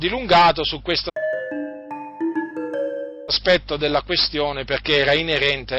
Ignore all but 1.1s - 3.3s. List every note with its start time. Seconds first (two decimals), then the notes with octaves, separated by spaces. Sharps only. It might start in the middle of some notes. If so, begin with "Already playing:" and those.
1.16 D#5
1.33 C5
1.51 D4
1.91 A5
2.21 E4
2.35 D#4
2.57 B4
2.74 C#5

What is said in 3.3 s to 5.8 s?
aspetto della questione perché era inerente